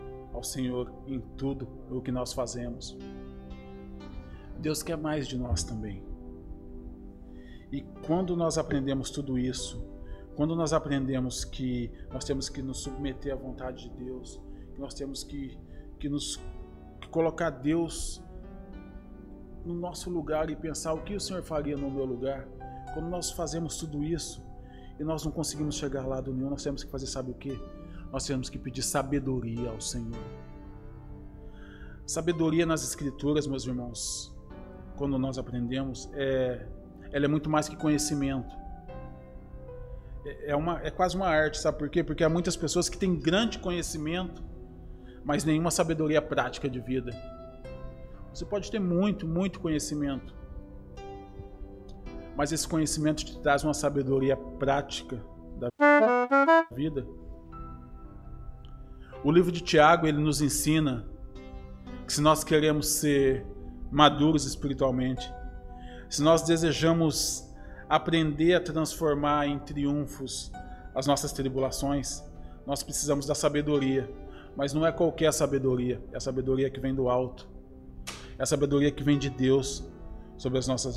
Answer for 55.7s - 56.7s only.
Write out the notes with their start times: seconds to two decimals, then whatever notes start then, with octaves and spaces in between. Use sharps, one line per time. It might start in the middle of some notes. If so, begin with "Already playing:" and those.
55.81 D4
56.00 A3
56.06 B3
56.31 C#4
56.47 E4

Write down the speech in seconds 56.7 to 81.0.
vida. O livro de Tiago ele nos ensina que se nós queremos ser maduros espiritualmente, se nós desejamos aprender a transformar em triunfos as nossas tribulações, nós precisamos da sabedoria. Mas não é qualquer sabedoria, é a sabedoria que vem do alto. É a sabedoria que vem de Deus sobre as nossas